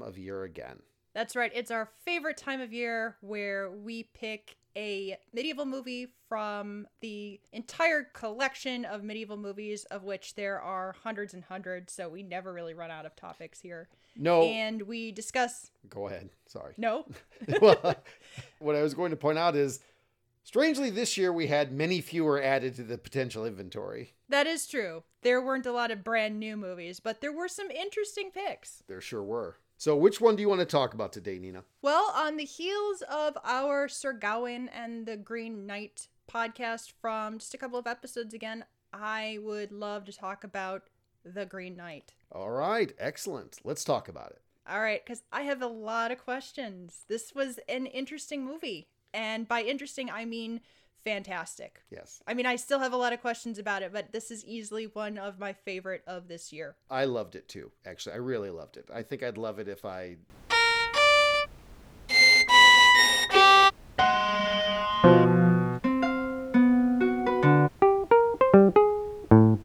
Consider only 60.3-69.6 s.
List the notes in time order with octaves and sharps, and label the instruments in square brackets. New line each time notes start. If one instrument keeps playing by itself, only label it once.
[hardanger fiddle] A#4
D5
[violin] C7
B5
A#6
G4
[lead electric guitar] D#5 C6 [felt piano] F#5
[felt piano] B2 [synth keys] F3
[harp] C4
F5
B3
F#4
B4
D3
[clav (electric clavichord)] G4
A#4
C5
G3
G#4
A2